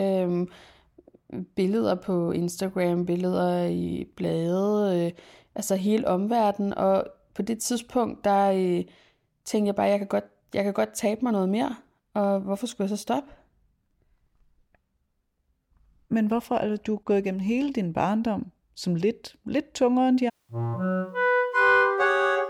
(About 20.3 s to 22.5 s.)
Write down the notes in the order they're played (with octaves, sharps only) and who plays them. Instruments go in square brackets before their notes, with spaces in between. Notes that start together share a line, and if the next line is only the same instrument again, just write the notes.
[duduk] A#2
F#3
B4
[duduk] G4 [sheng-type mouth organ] B4 C6
[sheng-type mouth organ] G#4 C#5 F#5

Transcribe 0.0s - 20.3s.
Øhm, billeder på Instagram, billeder i blade, øh, altså hele omverdenen. Og på det tidspunkt, der... Øh, tænkte jeg bare, jeg kan godt, jeg kan godt tabe mig noget mere, og hvorfor skulle jeg så stoppe? Men hvorfor er du gået igennem hele din barndom som lidt, lidt tungere end de